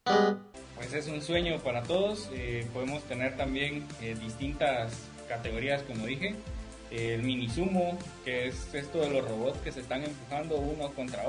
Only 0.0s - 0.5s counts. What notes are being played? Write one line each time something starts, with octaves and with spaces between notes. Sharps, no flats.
G3 G#3 B3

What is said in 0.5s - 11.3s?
pues es un sueño para todos. Eh, podemos tener también eh, distintas categorías, como dije. El mini sumo, que es esto de los robots que se están empujando uno contra